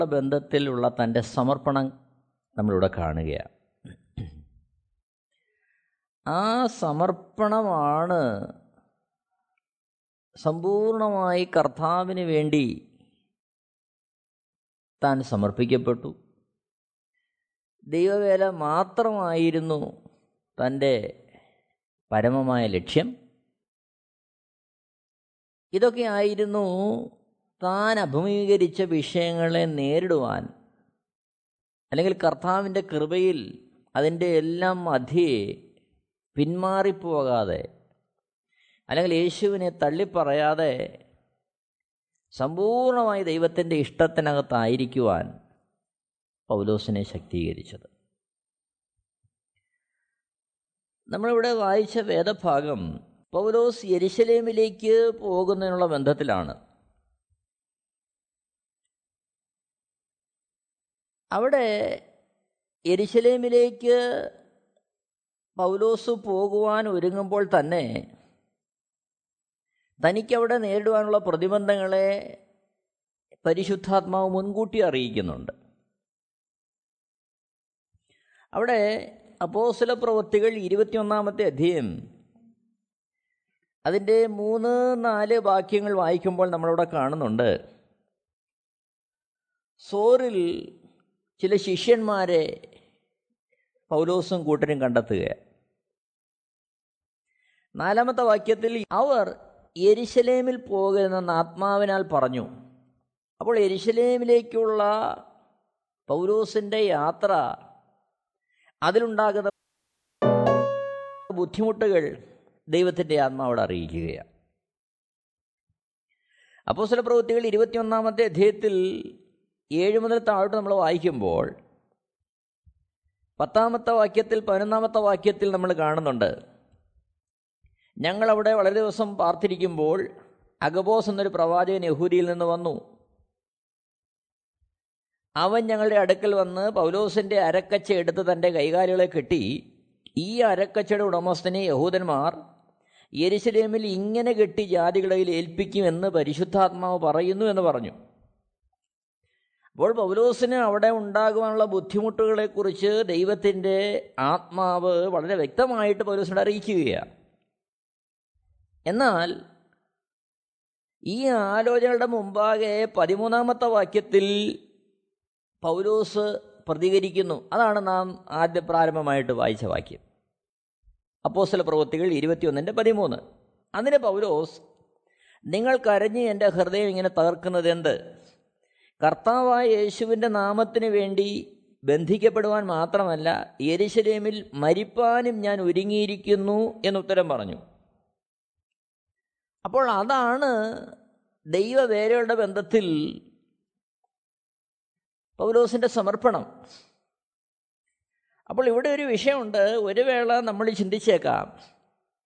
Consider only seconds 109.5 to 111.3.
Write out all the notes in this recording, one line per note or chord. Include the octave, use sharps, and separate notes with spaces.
B2 G#3 B3 D5
C#5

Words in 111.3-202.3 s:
ബുദ്ധിമുട്ടുകൾ ദൈവത്തിന്റെ ആത്മാവോട് അറിയിക്കുകയാണ്. അപ്പോൾ ചില പ്രവൃത്തികൾ ഇരുപത്തിയൊന്നാമത്തെ അധ്യായത്തിൽ ഏഴ് മുതൽ താഴോട്ട് നമ്മൾ വായിക്കുമ്പോൾ പത്താമത്തെ വാക്യത്തിൽ പതിനൊന്നാമത്തെ വാക്യത്തിൽ നമ്മൾ കാണുന്നുണ്ട്. ഞങ്ങളവിടെ വളരെ ദിവസം പാർത്തിരിക്കുമ്പോൾ അഗബോസ് എന്നൊരു പ്രവാചകൻ യഹൂദിയിൽ നിന്ന് വന്നു. അവൻ ഞങ്ങളുടെ അടുക്കൽ വന്ന് പൗലോസിന്റെ അരക്കച്ച എടുത്ത് തന്റെ കൈകാലുകളെ കെട്ടി ഈ അരക്കച്ചയുടെ ഉടമസ്ഥനെ യഹൂദന്മാർ യെരുശലേമിൽ ഇങ്ങനെ കെട്ടി ജാതികളിൽ ഏൽപ്പിക്കുമെന്ന് പരിശുദ്ധാത്മാവ് പറയുന്നു എന്ന് പറഞ്ഞു. അപ്പോൾ പൗലോസിന് അവിടെ ഉണ്ടാകുവാനുള്ള ബുദ്ധിമുട്ടുകളെക്കുറിച്ച് ദൈവത്തിന്റെ ആത്മാവ് വളരെ വ്യക്തമായിട്ട് പൗലോസിനോട് അറിയിക്കുകയാണ്. എന്നാൽ ഈ ആലോചനകളുടെ മുമ്പാകെ പതിമൂന്നാമത്തെ വാക്യത്തിൽ പൗലോസ് പ്രതികരിക്കുന്നു. അതാണ് നാം ആദ്യ പ്രാരംഭമായിട്ട് വായിച്ച വാക്യം. അപ്പോസ്തല പ്രവൃത്തികൾ ഇരുപത്തിയൊന്നിന്റെ പതിമൂന്ന്. അതിന് പൗലോസ് നിങ്ങൾ കരഞ്ഞ് എന്റെ ഹൃദയം ഇങ്ങനെ തകർക്കുന്നത് എന്ത് കർത്താവായ യേശുവിന്റെ നാമത്തിന് വേണ്ടി ബന്ധിക്കപ്പെടുവാൻ മാത്രമല്ല യരിശലേമിൽ മരിപ്പാനും ഞാൻ ഒരുങ്ങിയിരിക്കുന്നു എന്നുത്തരം പറഞ്ഞു. അപ്പോൾ അതാണ് ദൈവവേരയുടെ ബന്ധത്തിൽ പൗലോസിന്റെ സമർപ്പണം. അപ്പോൾ ഇവിടെ ഒരു വിഷയമുണ്ട് ഒരു വേള നമ്മൾ ചിന്തിച്ചേക്കാം.